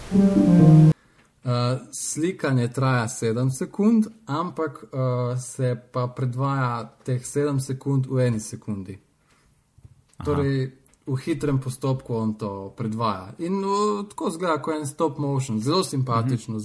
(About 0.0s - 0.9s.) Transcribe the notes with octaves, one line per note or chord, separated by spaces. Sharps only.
G3 G#3
D4
F3
D#3